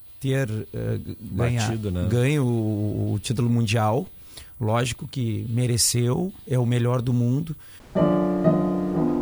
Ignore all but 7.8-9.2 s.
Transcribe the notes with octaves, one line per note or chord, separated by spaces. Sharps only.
F#2 D3 F3 D5
F#2 D3 F3 D#5
D2 D3 F3 B3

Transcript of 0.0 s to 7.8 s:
ter uh, ganha, né? ganho o, o, título mundial, lógico que mereceu, é o melhor do mundo,